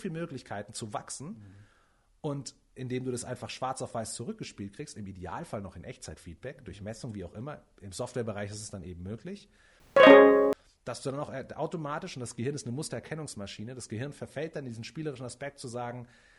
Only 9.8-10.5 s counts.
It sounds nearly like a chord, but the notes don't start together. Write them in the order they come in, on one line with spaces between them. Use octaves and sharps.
C#5 C5 D#5 C#4 G#4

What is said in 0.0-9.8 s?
viele Möglichkeiten zu wachsen. Und indem du das einfach schwarz auf weiß zurückgespielt kriegst, im Idealfall noch in Echtzeitfeedback, durch Messung, wie auch immer. Im Softwarebereich ist es dann eben möglich,